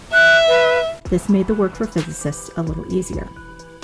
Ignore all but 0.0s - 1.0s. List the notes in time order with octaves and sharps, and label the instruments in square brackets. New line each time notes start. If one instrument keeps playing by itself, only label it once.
[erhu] E5 [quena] F#6
[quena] B4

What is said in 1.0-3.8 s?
This made the work for physicists a little easier.